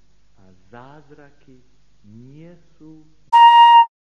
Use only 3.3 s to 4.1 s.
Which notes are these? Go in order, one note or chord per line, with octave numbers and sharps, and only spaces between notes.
A#5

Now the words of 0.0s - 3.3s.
a zázraky nie sú